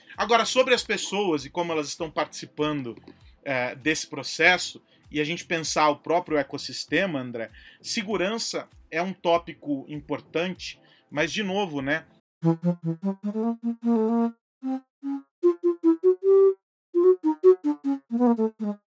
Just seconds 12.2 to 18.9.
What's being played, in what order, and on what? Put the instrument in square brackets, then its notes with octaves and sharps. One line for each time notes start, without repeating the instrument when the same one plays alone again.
[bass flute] E3
F3
E3
G3
G#3
A3
A#3
A#3
A#3
A3
A#3
C4
C#4
F4
F4
E4
F#4
G4
F4
F#4
D#4
F#4
D4
C#4
A#3
B3
A#3
A3
A3
G#3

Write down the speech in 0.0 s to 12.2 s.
Agora sobre as pessoas e como elas estão participando é, desse processo e a gente pensar o próprio ecossistema, André, segurança é um tópico importante, mas de novo, né?